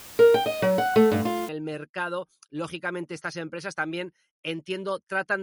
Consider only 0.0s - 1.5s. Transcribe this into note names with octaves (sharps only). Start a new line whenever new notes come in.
A#4
G5
D#5
F#3
F#5
A3
G2
F4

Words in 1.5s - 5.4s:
el mercado, lógicamente estas empresas también entiendo, tratan